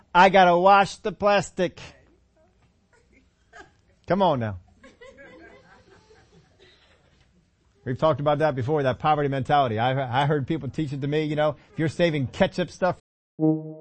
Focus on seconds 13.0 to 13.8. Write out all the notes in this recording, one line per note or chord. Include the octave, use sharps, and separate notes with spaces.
D#3